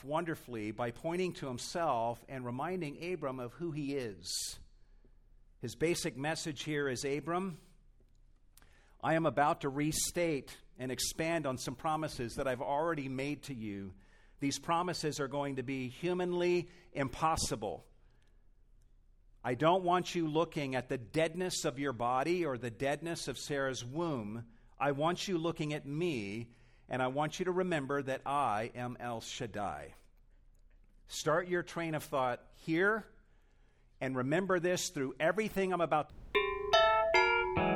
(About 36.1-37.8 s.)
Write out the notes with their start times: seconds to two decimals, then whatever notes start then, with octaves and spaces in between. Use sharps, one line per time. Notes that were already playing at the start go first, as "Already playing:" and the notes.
36.35 G4 G#4
36.73 A4 E5 F5
37.14 F#4 A#4 A5
37.57 E3 F#3 G#3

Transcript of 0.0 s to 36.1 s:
wonderfully by pointing to himself and reminding Abram of who he is. His basic message here is Abram, I am about to restate and expand on some promises that I've already made to you These promises are going to be humanly impossible. I don't want you looking at the deadness of your body or the deadness of Sarah's womb. I want you looking at me, and I want you to remember that I am El Shaddai. Start your train of thought here, and remember this through everything I'm about